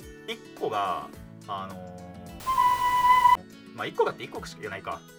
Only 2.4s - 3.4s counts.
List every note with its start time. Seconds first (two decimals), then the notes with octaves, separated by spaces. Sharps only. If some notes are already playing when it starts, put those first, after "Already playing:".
2.47 C6
2.56 B5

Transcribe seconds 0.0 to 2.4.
1個が あの